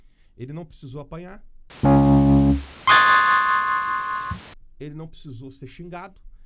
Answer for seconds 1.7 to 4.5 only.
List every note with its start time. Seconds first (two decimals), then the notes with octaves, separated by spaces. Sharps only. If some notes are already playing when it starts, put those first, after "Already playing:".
1.83 C#2 C#4
2.87 C6 C#6 D#6 F#6 G#6 A6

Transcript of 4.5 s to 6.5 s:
ele não precisou ser xingado,